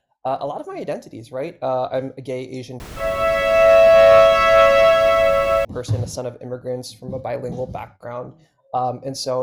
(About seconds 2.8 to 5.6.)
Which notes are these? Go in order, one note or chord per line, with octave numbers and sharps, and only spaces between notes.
C#5 E5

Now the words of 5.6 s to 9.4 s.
person, a son of immigrants from a bilingual background. Um, and so